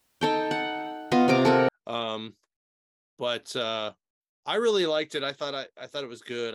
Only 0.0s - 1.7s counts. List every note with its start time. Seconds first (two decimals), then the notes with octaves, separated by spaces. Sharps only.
0.21 D#4 A4 G5
0.51 F#5
1.12 B3 F4 D#5
1.28 C3 F4 A#5 D6
1.45 A4 A#4 F#5